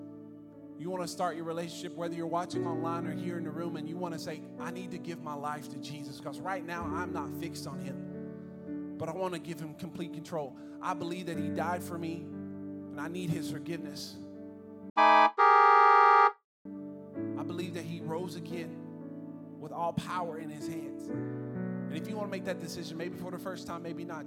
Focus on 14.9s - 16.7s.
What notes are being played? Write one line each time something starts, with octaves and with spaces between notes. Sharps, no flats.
A3 D#4 G#5 B5 D6
G4 G#4 A#4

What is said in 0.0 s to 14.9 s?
you want to start your relationship, whether you're watching online or here in the room, and you want to say, I need to give my life to Jesus because right now I'm not fixed on Him, but I want to give Him complete control. I believe that He died for me, and I need His forgiveness.